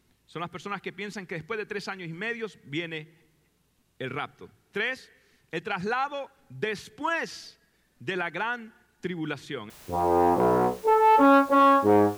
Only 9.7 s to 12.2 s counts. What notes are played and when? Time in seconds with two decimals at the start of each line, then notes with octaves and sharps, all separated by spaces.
9.89 F2
10.37 B1
10.85 A4
11.19 C#4
11.50 C#4
11.84 G#2